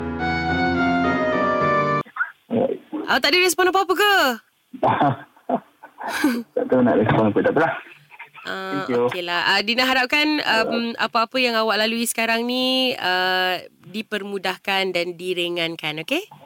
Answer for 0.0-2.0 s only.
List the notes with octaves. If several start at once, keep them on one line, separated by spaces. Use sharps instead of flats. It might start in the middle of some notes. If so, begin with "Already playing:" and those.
Already playing: E2 C#3 E3
E2 C#3 E3 F#5
F2 C3 F3 F#5
F2 C3 F3 F5
C#3 F#3 B3 D#4 D#5
C#3 F#3 B3 D#4 D5
D3 G3 A#3